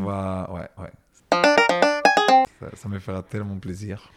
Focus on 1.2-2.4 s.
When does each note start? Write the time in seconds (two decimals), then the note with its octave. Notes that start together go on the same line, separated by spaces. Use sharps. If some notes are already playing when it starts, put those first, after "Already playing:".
1.32 F3
1.44 D4
1.58 A#4
1.69 F3
1.82 D4
2.05 G#5
2.17 G#4
2.28 C4